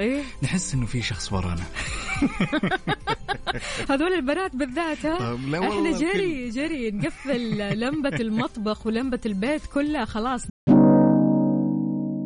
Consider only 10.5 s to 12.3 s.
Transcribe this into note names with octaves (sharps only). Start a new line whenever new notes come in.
D3 G3 B3 C#4 D#4